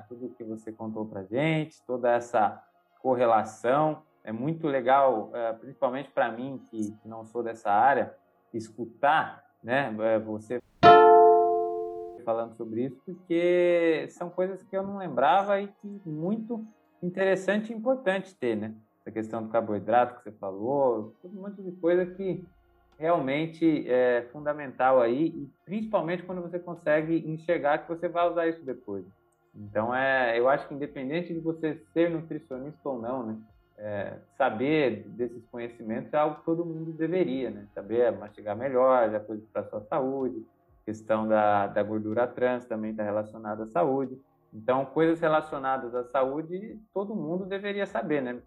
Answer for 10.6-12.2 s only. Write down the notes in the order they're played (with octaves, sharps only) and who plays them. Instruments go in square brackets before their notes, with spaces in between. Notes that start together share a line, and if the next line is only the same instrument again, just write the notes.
[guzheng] F4 A4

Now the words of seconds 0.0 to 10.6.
tudo que você contou para gente, toda essa correlação. É muito legal, eh, principalmente para mim, que não sou dessa área, escutar né, é, você